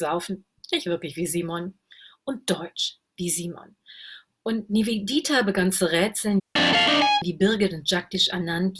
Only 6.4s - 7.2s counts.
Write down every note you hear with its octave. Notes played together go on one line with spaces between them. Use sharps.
F2 D4
A4 F5
D4 D#4
G#5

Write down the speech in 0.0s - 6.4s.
saufend, nicht wirklich wie Simon, und deutsch wie Simon. Und Nivedita begann zu rätseln,